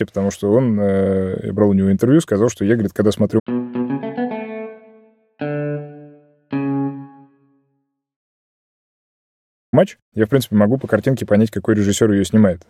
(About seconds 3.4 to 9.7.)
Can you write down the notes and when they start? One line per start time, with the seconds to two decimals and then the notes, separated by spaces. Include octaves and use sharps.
3.48 B2
3.75 B2
3.90 C#3
4.03 A3
4.18 B3
4.31 A3
5.41 D3
6.53 C#3